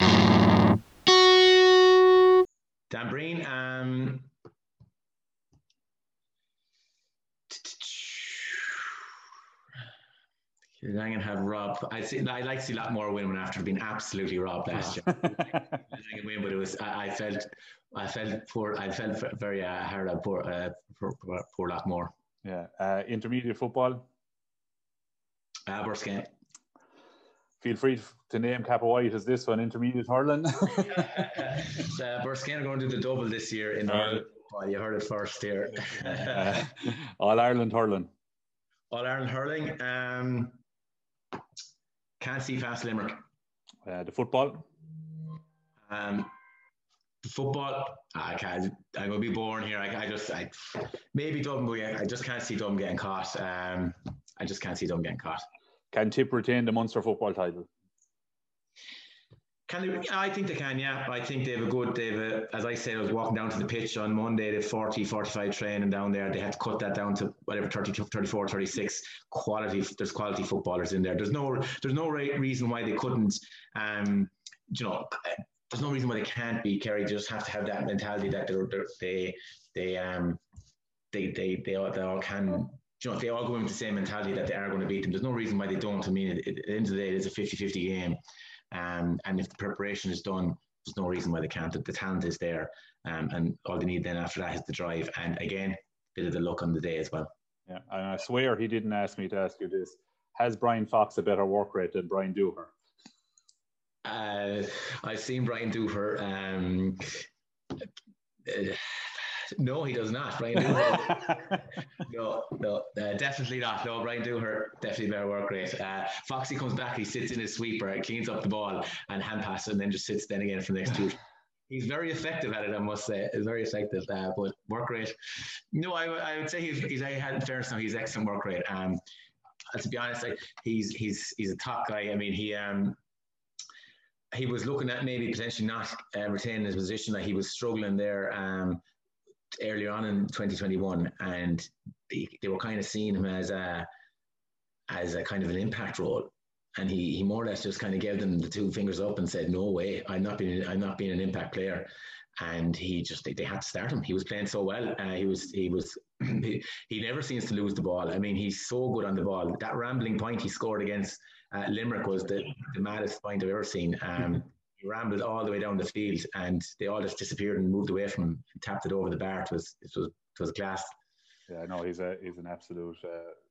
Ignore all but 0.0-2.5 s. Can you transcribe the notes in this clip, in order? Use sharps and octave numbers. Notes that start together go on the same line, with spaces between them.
F#2 A2
F#4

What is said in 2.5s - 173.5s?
Dan Breen. Um, You're going to have Rob. I see. I like to see a lot more win after being absolutely robbed last year. I win, but it was. I, I, felt. I felt poor. I felt very uh, hard. Poor. Uh, poor, poor, poor lot more. Yeah. Uh, intermediate football. Uh, Burskin. Feel free to name Cappawhite as this one, intermediate hurling. uh, Burskin are going to do the double this year in uh, well, you heard it first here. uh, All Ireland hurling. All Ireland hurling. Um, can't see past Limerick. Uh, the football. Um, Football, I can't. I'm gonna be born here. I, I just, I maybe Dublin. I just can't see Dublin getting caught. Um, I just can't see Dublin getting caught. Can Tip retain the Munster football title? Can they? I think they can, yeah. I think they have a good, they have a, as I said, I was walking down to the pitch on Monday, have 40, 45 training down there. They had to cut that down to whatever, 30, 34, 36. Quality, there's quality footballers in there. There's no, there's no right reason why they couldn't, um, you know, there's no reason why they can't be Kerry. They just have to have that mentality that they're, they're, they, they, um, they, they, they all, they all can you know, if they all go in with the same mentality that they are going to beat them, there's no reason why they don't. I mean, at, the end of the day, it's a 50 50 game. Um, and if the preparation is done, there's no reason why they can't. The, the talent is there, um, and all they need then after that is the drive. And again, bit of the luck on the day as well. Yeah, and I swear he didn't ask me to ask you this. Has Brian Fox a better work rate than Brian Dooher? Uh, I've seen Brian Dooher. Um, uh, no, he does not. Brian Dooher. no, no, uh, definitely not. No, Brian Dooher, definitely better work rate. Uh, Foxy comes back, he sits in his sweeper, cleans up the ball and hand passes, and then just sits then again for the next two. He's very effective at it, I must say. He's very effective, uh, but work rate. No, I, I would say he's, he's I had fairness now. He's excellent work rate. Um, to be honest, like, he's he's he's a top guy. I mean, he um he was looking at maybe potentially not uh, retaining his position. That he was struggling there. Um, earlier on in 2021, and they, they were kind of seeing him as a as a kind of an impact role. And he, he more or less just kind of gave them the two fingers up and said, "No way, I'm not being I'm not being an impact player." And he just they, they had to start him. He was playing so well. Uh, he was he was he, he never seems to lose the ball. I mean, he's so good on the ball. That rambling point he scored against uh, Limerick was the, the maddest point I've ever seen. Um, he rambled all the way down the field and they all just disappeared and moved away from him and tapped it over the bar. It was it was it was class. Yeah, I know he's a he's an absolute uh,